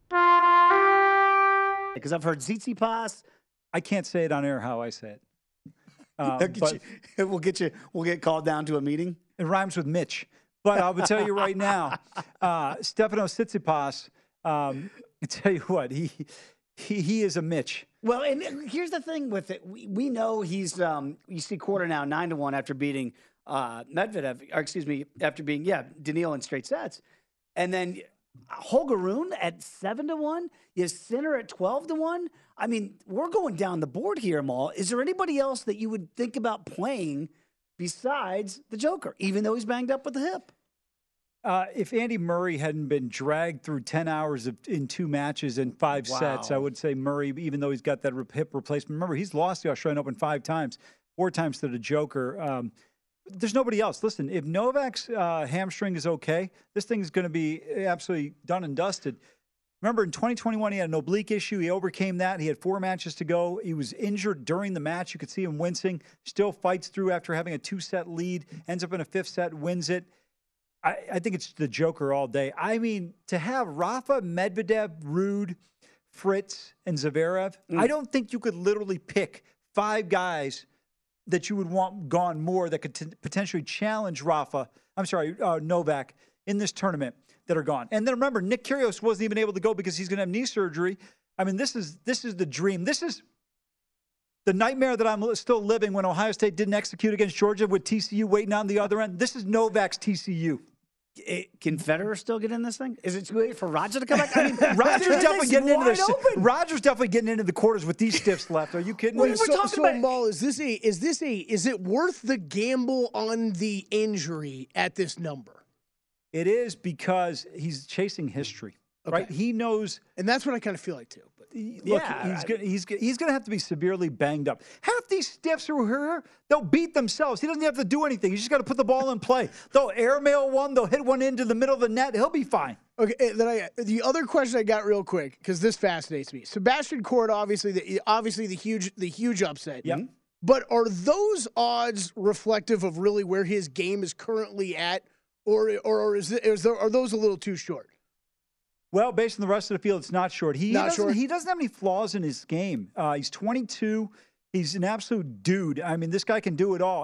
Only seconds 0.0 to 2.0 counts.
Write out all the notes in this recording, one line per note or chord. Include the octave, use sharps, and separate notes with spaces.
F4
F4
G4